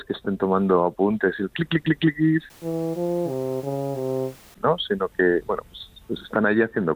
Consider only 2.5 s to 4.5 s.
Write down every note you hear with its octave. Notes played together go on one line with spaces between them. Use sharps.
E3
F3
C3
C#3
C3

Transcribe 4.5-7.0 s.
¿no? Sino que, bueno, pues, pues están allí haciendo